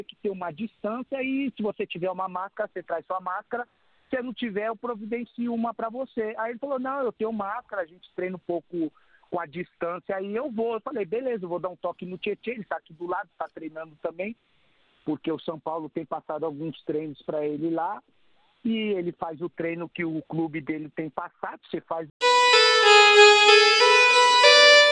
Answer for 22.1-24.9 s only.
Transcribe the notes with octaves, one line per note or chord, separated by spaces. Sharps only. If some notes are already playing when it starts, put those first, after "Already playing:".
B4
A4
G#4
G#4
A4
B4
B4
D5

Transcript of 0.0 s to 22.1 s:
que ter uma distância e se você tiver uma máscara, você traz sua máscara. Se não tiver, eu providencio uma para você. Aí ele falou, não, eu tenho máscara, a gente treina um pouco com a distância aí, eu vou. Eu falei, beleza, eu vou dar um toque no Tietchan, ele está aqui do lado, está treinando também, porque o São Paulo tem passado alguns treinos para ele lá, e ele faz o treino que o clube dele tem passado, você faz